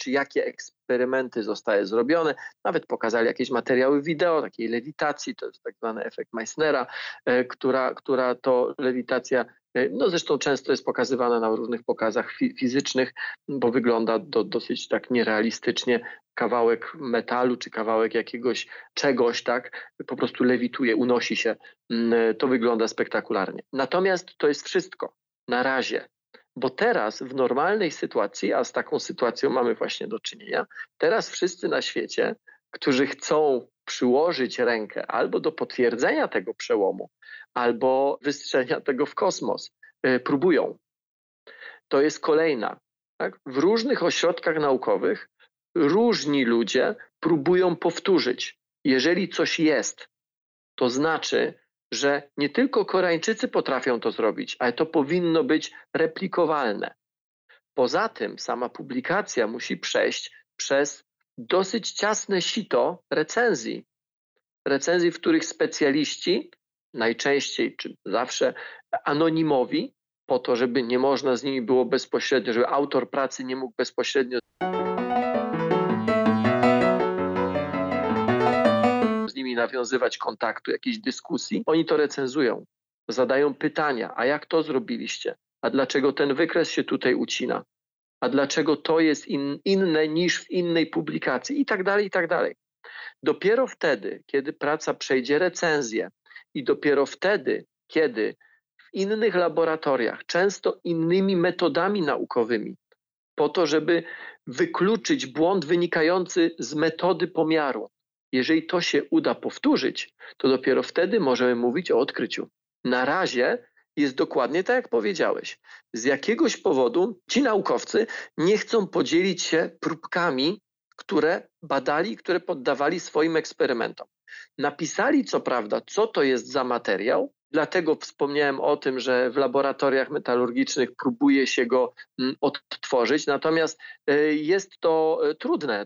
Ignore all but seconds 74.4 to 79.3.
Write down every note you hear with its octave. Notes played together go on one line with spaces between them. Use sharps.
F#3 F#5
A4
F#3
A4
B3 F#4
F#5
B3
E5
A3 D5
E3
B4
F#3 A4
A2
A3 E5
A2
B2 E5
B3 E5
F#3 E5
F#3 A4
F#2 A4
F#2 B4
D3 D5
F#2 E5
B3 E5
A4
A2
A4
B2 F#4
A4
B3
E5
A2 D5
B3
A3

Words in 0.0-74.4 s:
czy jakie eksperymenty zostały zrobione, nawet pokazali jakieś materiały wideo, takiej lewitacji, to jest tak zwany efekt Meissnera, e, która, która to lewitacja e, no zresztą często jest pokazywana na różnych pokazach fizycznych, bo wygląda do, dosyć tak nierealistycznie. Kawałek metalu czy kawałek jakiegoś czegoś, tak, po prostu lewituje, unosi się. Mm, to wygląda spektakularnie. Natomiast to jest wszystko na razie. Bo teraz w normalnej sytuacji, a z taką sytuacją mamy właśnie do czynienia, teraz wszyscy na świecie, którzy chcą przyłożyć rękę albo do potwierdzenia tego przełomu, albo wystrzelenia tego w kosmos, yy, próbują. To jest kolejna. Tak? W różnych ośrodkach naukowych różni ludzie próbują powtórzyć. Jeżeli coś jest, to znaczy, że nie tylko Koreańczycy potrafią to zrobić, ale to powinno być replikowalne. Poza tym sama publikacja musi przejść przez dosyć ciasne sito recenzji. Recenzji, w których specjaliści, najczęściej czy zawsze anonimowi, po to, żeby nie można z nimi było bezpośrednio, żeby autor pracy nie mógł bezpośrednio